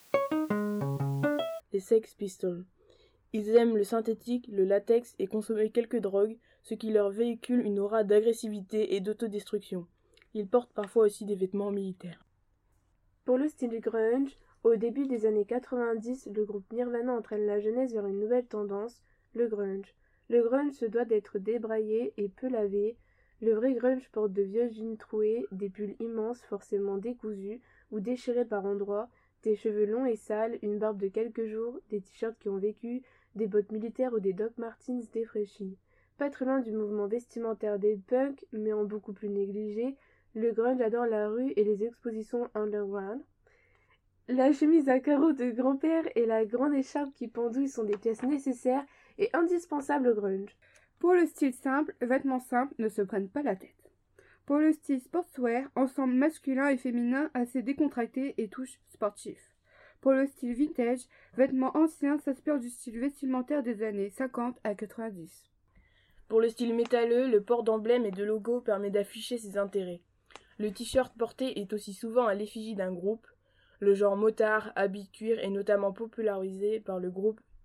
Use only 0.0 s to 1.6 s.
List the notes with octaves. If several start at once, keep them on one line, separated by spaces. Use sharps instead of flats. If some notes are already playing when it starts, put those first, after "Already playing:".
C#5
D#4
G#3
C#3
C#3
D4
E5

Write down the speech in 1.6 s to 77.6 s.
les Sex Pistols. Ils aiment le synthétique, le latex et consommer quelques drogues, ce qui leur véhicule une aura d'agressivité et d'autodestruction. Ils portent parfois aussi des vêtements militaires. Pour le style grunge, au début des années 90, le groupe Nirvana entraîne la jeunesse vers une nouvelle tendance, le grunge. Le grunge se doit d'être débraillé et peu lavé. Le vrai grunge porte de vieux jeans troués, des pulls immenses forcément décousus ou déchirés par endroits, des cheveux longs et sales, une barbe de quelques jours, des t-shirts qui ont vécu, des bottes militaires ou des Doc Martens défraîchis. Pas très loin du mouvement vestimentaire des punks, mais en beaucoup plus négligé, le grunge adore la rue et les expositions underground. La chemise à carreaux de grand-père et la grande écharpe qui pendouille sont des pièces nécessaires et indispensables au grunge. Pour le style simple, vêtements simples ne se prennent pas la tête. Pour le style sportswear, ensemble masculin et féminin assez décontracté et touche sportif. Pour le style vintage, vêtements anciens s'inspirent du style vestimentaire des années 50 à 90. Pour le style métalleux, le port d'emblèmes et de logos permet d'afficher ses intérêts. Le t-shirt porté est aussi souvent à l'effigie d'un groupe. Le genre motard, habit cuir est notamment popularisé par le groupe